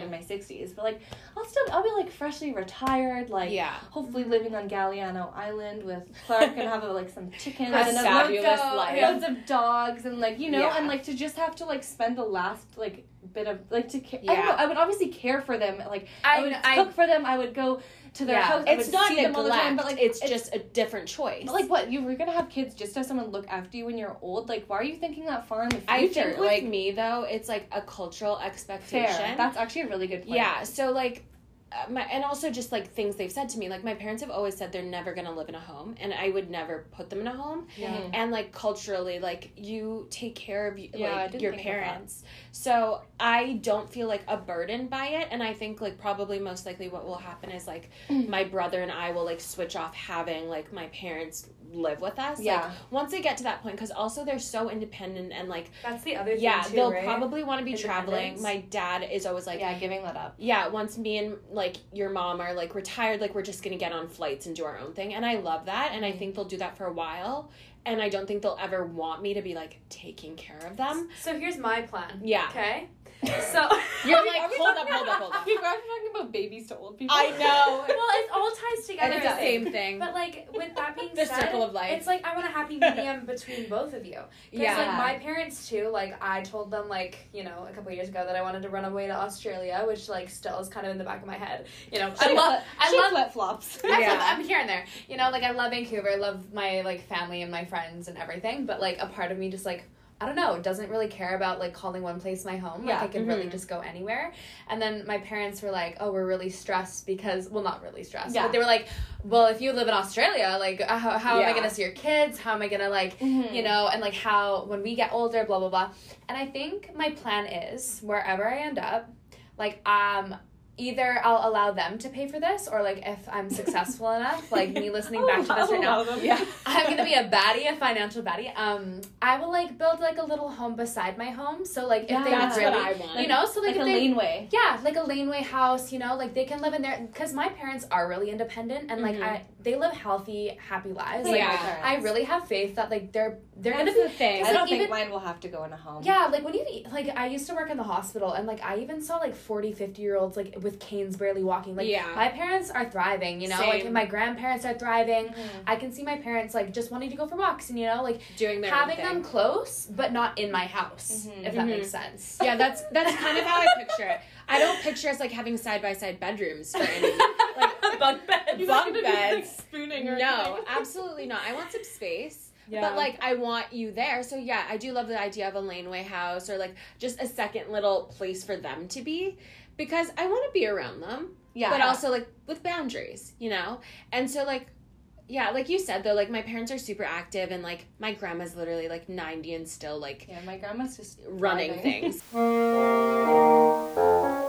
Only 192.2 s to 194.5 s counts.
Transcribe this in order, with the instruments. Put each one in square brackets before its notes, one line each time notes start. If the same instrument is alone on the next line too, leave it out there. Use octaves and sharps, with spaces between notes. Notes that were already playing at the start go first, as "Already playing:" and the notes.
[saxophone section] A#3
[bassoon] C3
D#3
F2
C#4